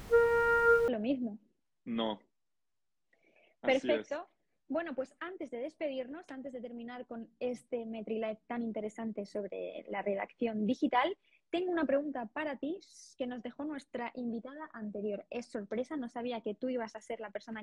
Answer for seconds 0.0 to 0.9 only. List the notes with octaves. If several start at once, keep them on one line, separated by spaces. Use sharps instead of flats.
A#4